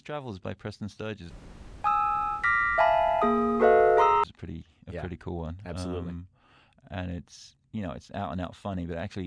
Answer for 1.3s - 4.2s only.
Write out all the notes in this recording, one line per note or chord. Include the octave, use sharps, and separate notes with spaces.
G#5 D#6 E6
D6 F6 A#6 B6
E5 F5 G#5 A5 B5
A#3 G#4 D#6
F#4 A4 B4 D#5 F5
G#4 A#5 C6 D#6 E6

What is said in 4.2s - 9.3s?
is pretty a Yeah, pretty cool one. absolutely. Um, and it's you know it's out and out funny, but actually